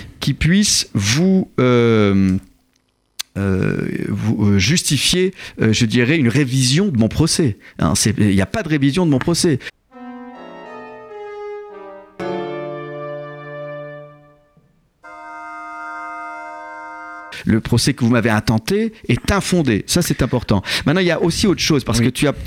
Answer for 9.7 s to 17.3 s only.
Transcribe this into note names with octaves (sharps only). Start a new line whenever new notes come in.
B3 C4
F3 G#3 D4 C#5 E5 A#5
B2 A4 D#5
G#4
G3 D#4
D3 F#3 F4 A4 D5
D#4 C5 F5